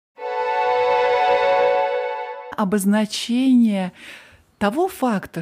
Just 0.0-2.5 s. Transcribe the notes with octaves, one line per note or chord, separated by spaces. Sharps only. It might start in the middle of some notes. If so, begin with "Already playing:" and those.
A4 B4 C#5 F#5 A5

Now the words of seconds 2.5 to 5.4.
обозначения того факта,